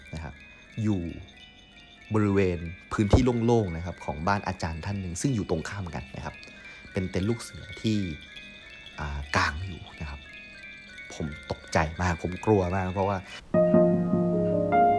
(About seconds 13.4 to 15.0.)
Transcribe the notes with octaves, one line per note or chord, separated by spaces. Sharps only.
F3 D#5
F3 D#5
F3
F3
G#2
D4
G#2 F5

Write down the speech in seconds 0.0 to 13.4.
นะครับอยู่บริเวณพื้นที่โล่งๆนะครับของบ้านอาจารย์ท่านหนึ่งซึ่งอยู่ตรงข้ามกันนะครับเป็นเต็นท์ลูกเสือที่กลางอยู่นะครับผมตกใจมากผมกลัวมาก เพราะว่า